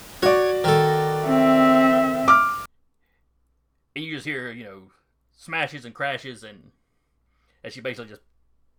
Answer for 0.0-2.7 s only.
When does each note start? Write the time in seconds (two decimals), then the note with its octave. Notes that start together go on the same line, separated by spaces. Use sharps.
0.23 F#4 C#5 D5
0.64 D#3 A4
1.26 C4 E5
2.28 D6 F6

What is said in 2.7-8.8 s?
and you just hear you know smashes and crashes, and as she basically just